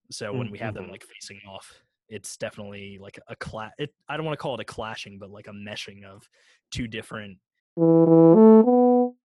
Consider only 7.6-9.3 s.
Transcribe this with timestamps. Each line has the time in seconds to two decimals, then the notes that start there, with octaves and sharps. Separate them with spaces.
7.78 E3
8.07 E3
8.35 A3
8.64 B3